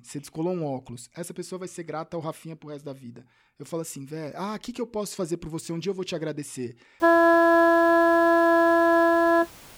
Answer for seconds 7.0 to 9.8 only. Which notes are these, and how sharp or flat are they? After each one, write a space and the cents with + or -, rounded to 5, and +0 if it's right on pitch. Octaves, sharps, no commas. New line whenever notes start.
E4 +30